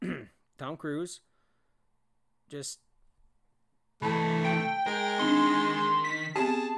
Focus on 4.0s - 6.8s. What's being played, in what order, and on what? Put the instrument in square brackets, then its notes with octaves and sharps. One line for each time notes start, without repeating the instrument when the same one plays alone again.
[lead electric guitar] C2 E3 [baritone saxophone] A3 [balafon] A5 B5
[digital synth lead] G5
[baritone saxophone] G#3 [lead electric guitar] A#4
[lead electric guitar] D#3 D#4 [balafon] C4 D4 [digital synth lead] C6
[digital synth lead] B6
[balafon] B3 C4 G4 [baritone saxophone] G#4 [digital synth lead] A5